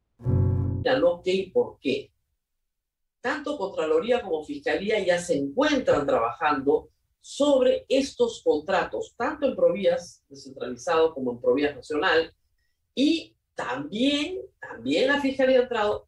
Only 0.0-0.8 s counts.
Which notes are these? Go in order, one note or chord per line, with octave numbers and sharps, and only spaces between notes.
F#1 B2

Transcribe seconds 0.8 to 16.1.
ganó qué y por qué. Tanto Contraloría como Fiscalía ya se encuentran trabajando sobre estos contratos, tanto en Provías descentralizado como en Provías Nacional, y también, también la Fiscalía ha entrado